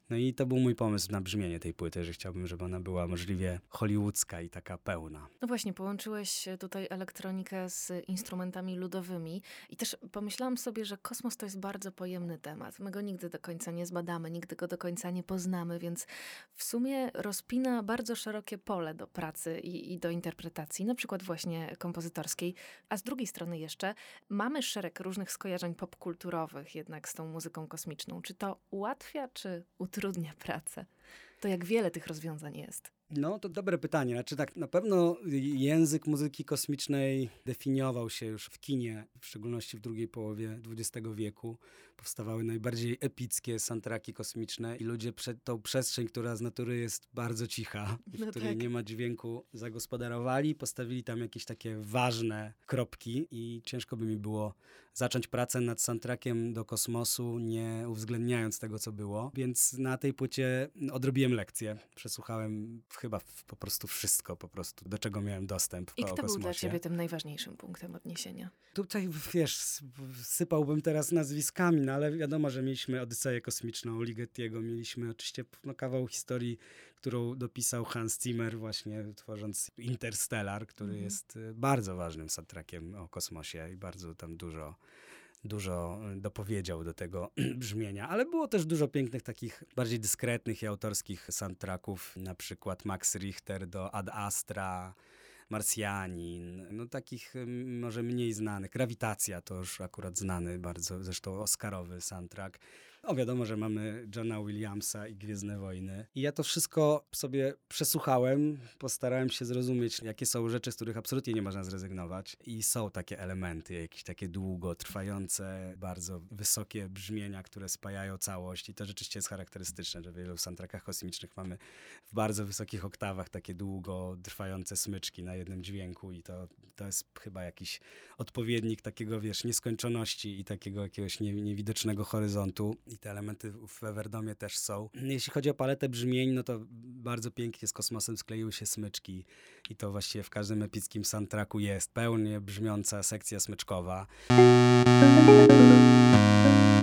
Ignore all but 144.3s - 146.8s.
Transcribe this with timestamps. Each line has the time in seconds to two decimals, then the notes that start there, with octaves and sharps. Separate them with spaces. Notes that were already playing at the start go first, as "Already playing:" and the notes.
Already playing: B2
144.38 F#4
144.86 B2
145.02 C#4
145.17 D#4
145.28 G#4
145.39 D#4
145.49 B2 C#4
145.60 B3
145.70 B3
146.13 G#2
146.45 C#4